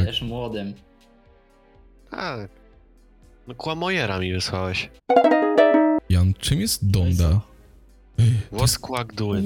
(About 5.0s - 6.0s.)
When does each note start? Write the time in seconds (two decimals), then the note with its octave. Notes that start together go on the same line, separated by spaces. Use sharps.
5.09 B4 F#5
5.16 F5
5.24 D#4 E5
5.31 D#5 F5
5.42 G#4
5.58 D#4 D5 E5
5.74 D#4